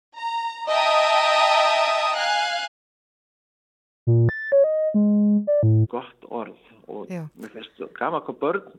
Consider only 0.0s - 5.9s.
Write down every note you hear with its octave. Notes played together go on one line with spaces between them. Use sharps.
A#5
D#5 E5 G5 A5 A#5 D#6
F5 G#5 F#6
A#2
A6
C#5
D#5
G#3
D5
A2